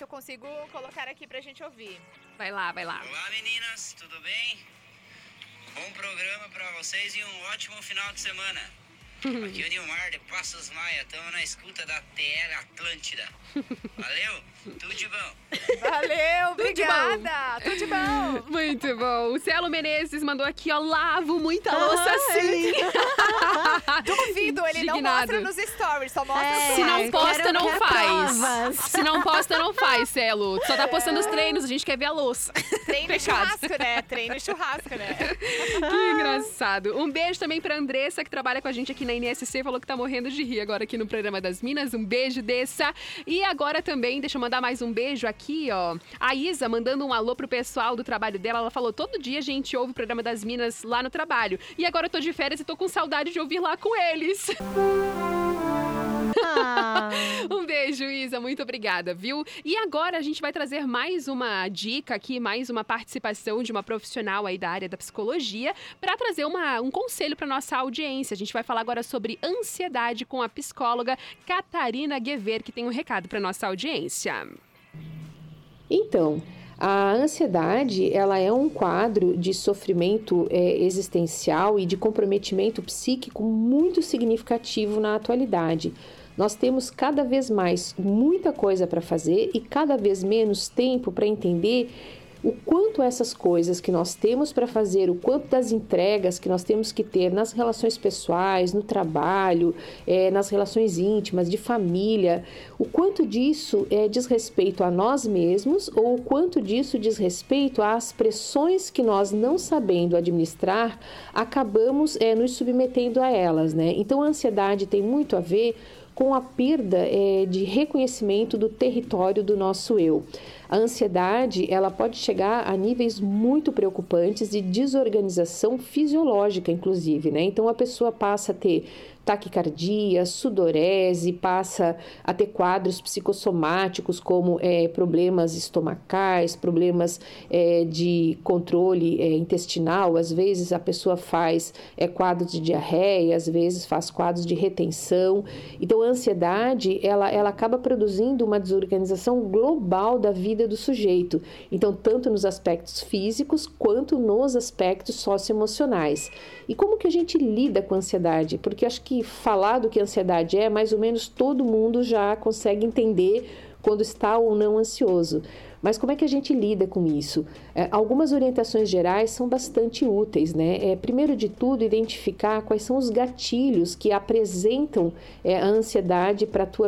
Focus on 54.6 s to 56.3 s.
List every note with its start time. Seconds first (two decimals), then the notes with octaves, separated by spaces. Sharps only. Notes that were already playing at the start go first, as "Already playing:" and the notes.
Already playing: G3 C4
54.74 G4
55.17 F4
55.60 D3 A3 D4 E4